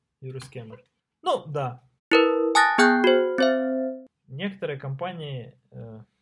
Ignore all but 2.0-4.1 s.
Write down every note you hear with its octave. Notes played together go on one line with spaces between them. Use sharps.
E4 A#4 B4
G#5 A5 D#6 F#6 A6 A#6
B3 G#4 G5 F#6 G6
F#4 C5
C4 C5 E5